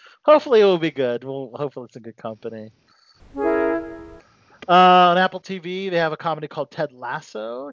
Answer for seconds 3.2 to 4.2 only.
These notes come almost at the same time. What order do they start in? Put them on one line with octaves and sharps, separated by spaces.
C#4 G#4 A#4 E4